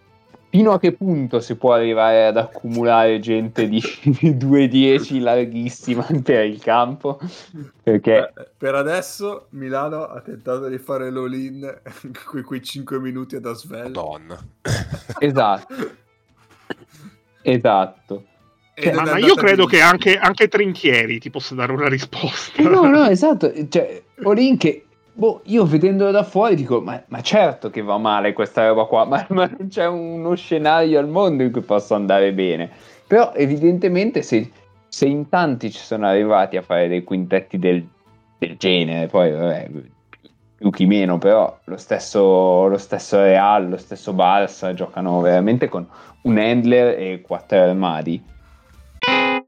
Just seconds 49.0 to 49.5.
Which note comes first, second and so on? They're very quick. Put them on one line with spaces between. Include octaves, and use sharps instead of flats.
B4 C4 G#4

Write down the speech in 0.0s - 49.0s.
fino a che punto si può arrivare ad accumulare gente di 2-10 larghissima per il campo? Perché per adesso Milano ha tentato di fare l'all-in quei, quei 5 minuti ad Asvel. Madonna. Esatto. esatto. Cioè, ma, ma io credo che anche, anche, Trinchieri ti possa dare una risposta. No, no, esatto. Cioè, Olin che Boh, io vedendolo da fuori dico, ma, ma, certo che va male questa roba qua, ma, ma, non c'è uno scenario al mondo in cui possa andare bene. Però evidentemente se, se in tanti ci sono arrivati a fare dei quintetti del, del genere, poi vabbè, più chi meno, però lo stesso, lo stesso Real, lo stesso Barça giocano veramente con un handler e quattro armadi.